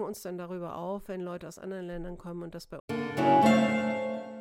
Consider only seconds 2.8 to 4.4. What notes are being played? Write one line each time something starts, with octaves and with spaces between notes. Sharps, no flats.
D3 A#3
C#3 F#3 C#4 D4 E4 F#4
A3 C5 E5 F5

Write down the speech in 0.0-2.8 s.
uns dann darüber auf, wenn Leute aus anderen Ländern kommen und das bei